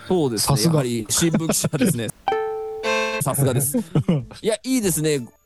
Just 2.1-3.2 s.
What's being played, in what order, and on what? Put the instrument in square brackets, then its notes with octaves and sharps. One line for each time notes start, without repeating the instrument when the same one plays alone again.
[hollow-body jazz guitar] A4 G5
[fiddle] A3 C5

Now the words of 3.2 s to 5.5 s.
さすがです。いや、いいですね。